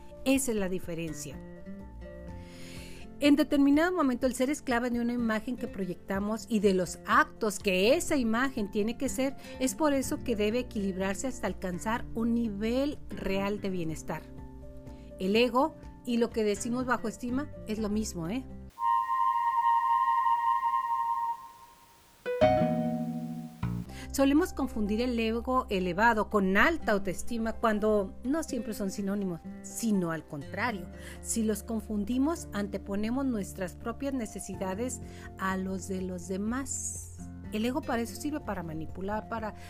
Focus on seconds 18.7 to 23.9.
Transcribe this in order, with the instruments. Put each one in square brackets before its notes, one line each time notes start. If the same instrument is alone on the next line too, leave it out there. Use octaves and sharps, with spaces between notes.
[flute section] A#5 C6
[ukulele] B4
[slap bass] B1 F#2 C4 [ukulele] D#5 F#5
[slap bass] E3 A#3 B3
A#1